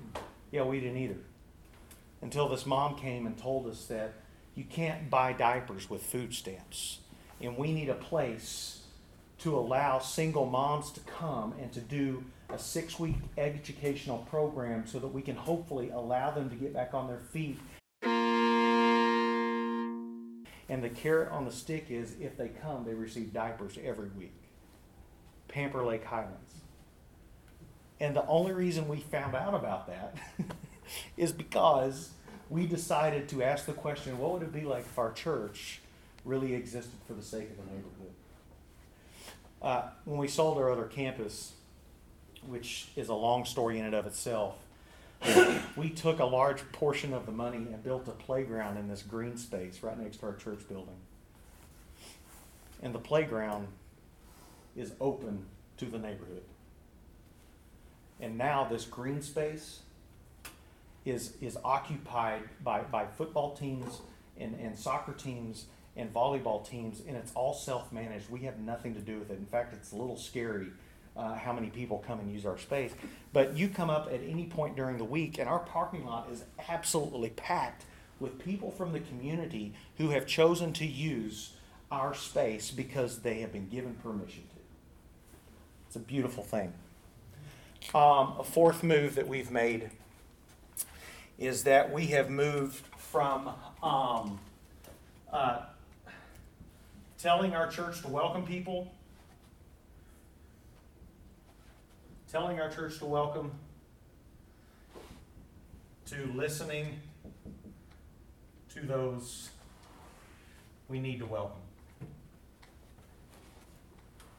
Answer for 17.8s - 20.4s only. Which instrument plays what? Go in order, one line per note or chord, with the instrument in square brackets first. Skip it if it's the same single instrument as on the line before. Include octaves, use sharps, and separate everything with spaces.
[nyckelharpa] A#3 F4